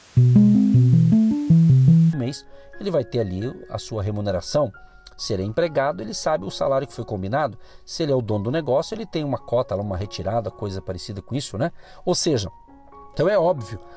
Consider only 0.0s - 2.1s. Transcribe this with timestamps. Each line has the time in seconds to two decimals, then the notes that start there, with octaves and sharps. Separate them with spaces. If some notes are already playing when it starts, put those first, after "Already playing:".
0.17 B2
0.36 G#3
0.55 C4
0.74 B2
0.93 E3
1.12 A3
1.31 D4
1.50 E3
1.69 C3
1.88 E3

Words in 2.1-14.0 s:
mês, ele vai ter ali a sua remuneração. Se ele é empregado, ele sabe o salário que foi combinado. Se ele é o dono do negócio, ele tem uma cota, uma retirada, coisa parecida com isso, né? Ou seja, então é óbvio,